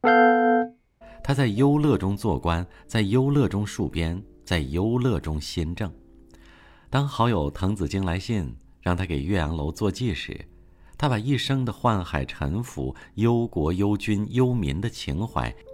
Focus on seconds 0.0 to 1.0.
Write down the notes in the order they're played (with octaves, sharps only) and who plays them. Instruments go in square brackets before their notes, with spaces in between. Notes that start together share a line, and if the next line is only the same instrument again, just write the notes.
[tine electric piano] B3 A4 F5 G6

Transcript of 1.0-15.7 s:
他在忧乐中做官，在忧乐中戍边，在忧乐中新政。当好友滕子京来信让他给岳阳楼做记时，他把一生的宦海沉浮、忧国忧君忧民的情怀，